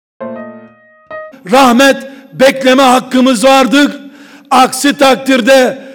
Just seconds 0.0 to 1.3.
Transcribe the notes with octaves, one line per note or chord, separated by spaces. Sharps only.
A#2 A3 C5
D#5
D#5